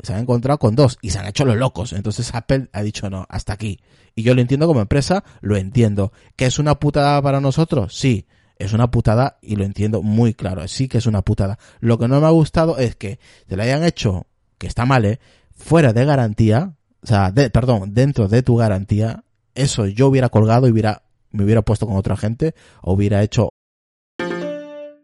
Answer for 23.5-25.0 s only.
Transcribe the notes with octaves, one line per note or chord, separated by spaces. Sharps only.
F3
F3
D4